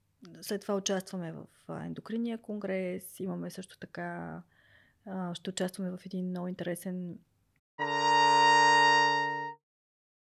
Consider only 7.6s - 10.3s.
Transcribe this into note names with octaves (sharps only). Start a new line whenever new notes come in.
D3 A#4 A#5